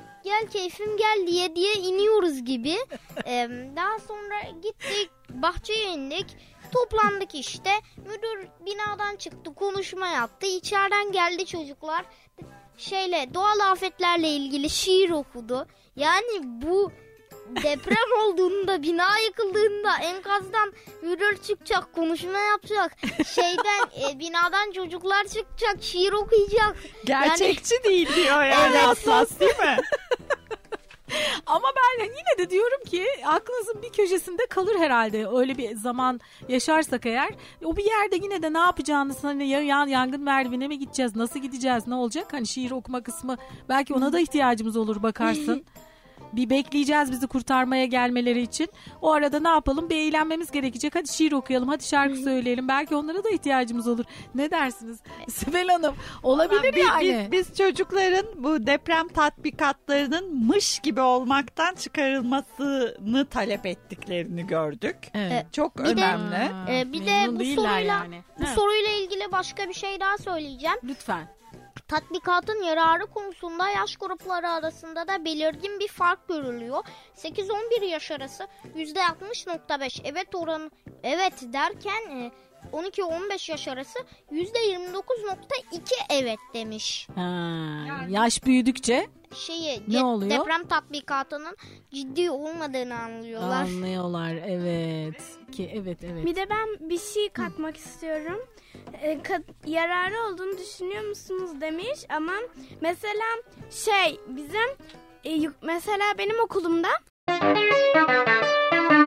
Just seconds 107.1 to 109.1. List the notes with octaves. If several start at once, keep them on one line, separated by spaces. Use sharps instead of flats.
F4
G2
G#4
C#5
D#4
B3
A3
D5
E4
D4